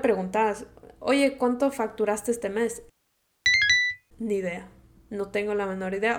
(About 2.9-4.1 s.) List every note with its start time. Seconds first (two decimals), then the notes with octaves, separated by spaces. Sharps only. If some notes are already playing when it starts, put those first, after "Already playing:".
3.46 B6
3.54 C7
3.62 G#6
3.70 B6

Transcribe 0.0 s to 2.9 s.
preguntas, oye, ¿cuánto facturaste este mes?